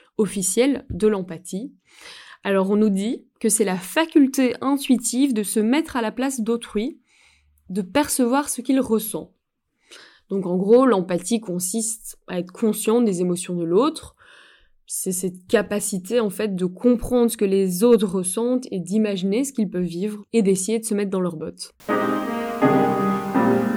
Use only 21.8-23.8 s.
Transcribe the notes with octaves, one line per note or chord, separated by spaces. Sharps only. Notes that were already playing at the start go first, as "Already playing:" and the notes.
G#3 C4 D#4 G4
A#3
C3 D#3 G3 G#3 D4 G#4
G3
A#2 G3 G#3 C4